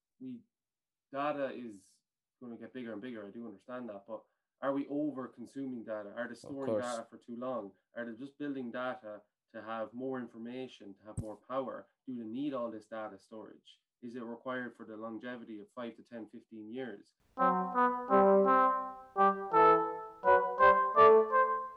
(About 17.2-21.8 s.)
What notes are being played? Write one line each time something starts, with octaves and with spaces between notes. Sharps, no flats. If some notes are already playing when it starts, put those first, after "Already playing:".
F#3 C4
B3
G3 C4
C4
G3 G4
E3 A4
F#3 B4
G3 C5
A3 D5
C5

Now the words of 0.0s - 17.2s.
we data is going to get bigger and bigger. I do understand that, but are we over consuming data? Are they storing data for too long? Are they just building data to have more information, to have more power? Do they need all this data storage? is it required for the longevity of five to 10, 15 years?